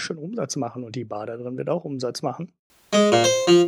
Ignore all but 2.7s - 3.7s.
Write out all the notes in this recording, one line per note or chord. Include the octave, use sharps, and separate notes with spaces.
G#3
A#2
C5
F3